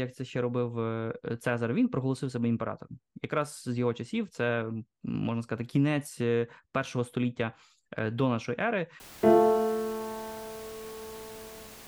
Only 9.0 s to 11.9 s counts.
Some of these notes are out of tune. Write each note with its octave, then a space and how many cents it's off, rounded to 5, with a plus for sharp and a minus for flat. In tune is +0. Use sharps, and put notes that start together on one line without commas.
A3 +0 F4 +0